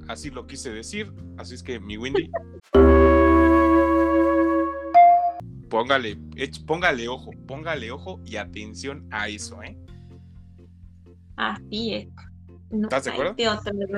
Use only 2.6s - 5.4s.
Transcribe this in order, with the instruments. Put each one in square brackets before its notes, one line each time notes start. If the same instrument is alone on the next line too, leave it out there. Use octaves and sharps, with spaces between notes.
[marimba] D2 G4 [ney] E4 [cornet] C#5
[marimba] F5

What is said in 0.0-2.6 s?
así lo quise decir. Así es que mi Windy,